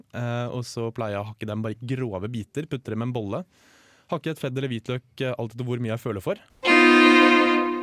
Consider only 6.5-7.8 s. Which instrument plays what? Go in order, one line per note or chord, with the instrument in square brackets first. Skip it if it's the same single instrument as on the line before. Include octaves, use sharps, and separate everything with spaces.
[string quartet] B3 D#4 F4 C5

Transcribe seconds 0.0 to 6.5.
eh, og så pleier jeg å hakke dem bare i grove biter, putte dem i en bolle. Hakke et fedd eller hvitløk eh, alt etter hvor mye jeg føler for.